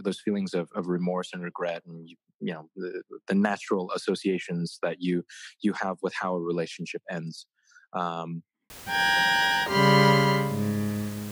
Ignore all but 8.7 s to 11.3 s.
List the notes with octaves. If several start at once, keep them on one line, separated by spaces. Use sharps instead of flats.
G5 A#5 F#6 G#6
C#3 G3 G4 B5 C6 F6
G#2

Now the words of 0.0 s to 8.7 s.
those feelings of, of remorse and regret, and you, you know, the, the natural associations that you you have with how a relationship ends. Um,